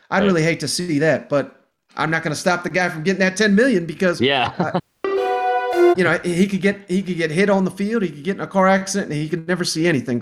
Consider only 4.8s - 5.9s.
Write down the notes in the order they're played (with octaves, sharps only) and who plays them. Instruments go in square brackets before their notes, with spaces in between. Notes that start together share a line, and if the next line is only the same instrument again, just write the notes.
[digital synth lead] G4
[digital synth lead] B4 [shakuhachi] F#5
[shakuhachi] F4 [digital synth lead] F5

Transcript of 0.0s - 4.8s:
I'd right. really hate to see that, but I'm not going to stop the guy from getting that 10 million because yeah, uh,